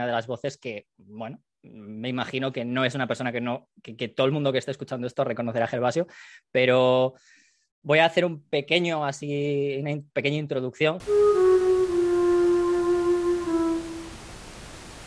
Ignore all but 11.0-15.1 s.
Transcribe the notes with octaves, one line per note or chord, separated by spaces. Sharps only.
G#4
F#4
F#4
F4
E4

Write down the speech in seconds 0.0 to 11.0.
de las voces que, bueno, me imagino que no es una persona que no, que, todo el mundo que esté escuchando esto reconocerá a Gervasio, pero voy a hacer un pequeño, así, una pequeña introducción.